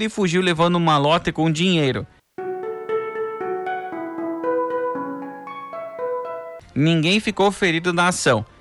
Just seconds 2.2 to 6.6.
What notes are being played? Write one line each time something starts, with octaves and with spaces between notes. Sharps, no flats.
F#4
A4
A4
A4
F#4
F#5
E4
E4
B4
B4
C#4
G#5
C#6
E5
B4
E5